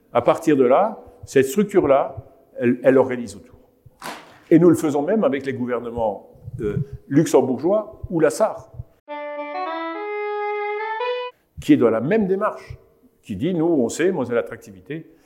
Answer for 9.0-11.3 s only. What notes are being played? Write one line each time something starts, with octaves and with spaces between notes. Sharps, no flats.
D4
D4
F#4
E4
G#4
A4
B4